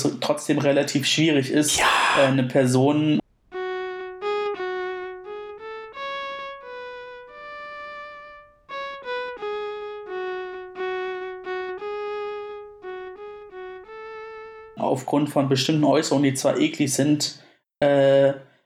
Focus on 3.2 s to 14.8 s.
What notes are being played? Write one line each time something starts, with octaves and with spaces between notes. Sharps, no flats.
F#4
G#4
F#4
G#4
A4
C#5
B4
D5
C#5
B4
G#4
F#4
F#4
F#4
G#4
F#4
G#4
F#4
A4